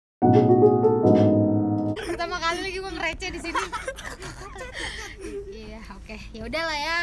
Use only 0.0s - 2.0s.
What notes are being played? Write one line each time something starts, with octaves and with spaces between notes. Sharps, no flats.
B1 A2 F#3 C#4 F#5
G#4
F#4
G#4
A4
A1 G#2 F#3 B3 D4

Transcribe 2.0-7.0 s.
Pertama kali lagi gue ngereceh di sini. Iya, oke. Ya udahlah ya,